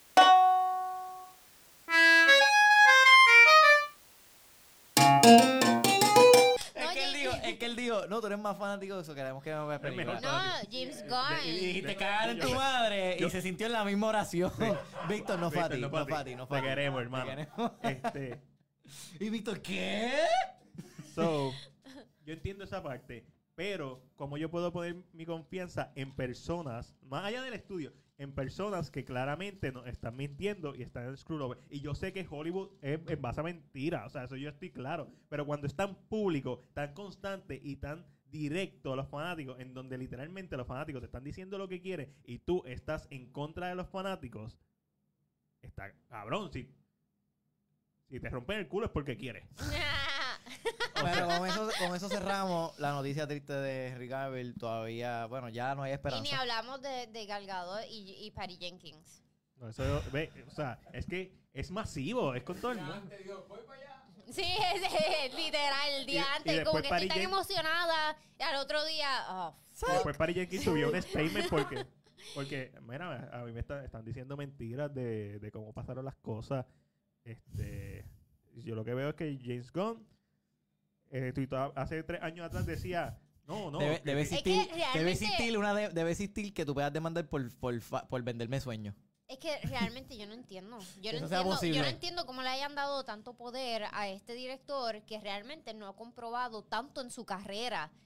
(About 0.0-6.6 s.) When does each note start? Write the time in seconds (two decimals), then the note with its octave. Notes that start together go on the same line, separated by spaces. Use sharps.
0.17 F#4
1.91 E4
2.27 C#5
2.41 G#5
2.70 G#5
2.87 C5
3.06 C6
3.27 A#4
3.46 D#5
3.63 D5
4.97 C#3
5.23 A#3
5.38 C4
5.61 A#2
5.84 G4
6.01 G#4
6.16 B4
6.33 G5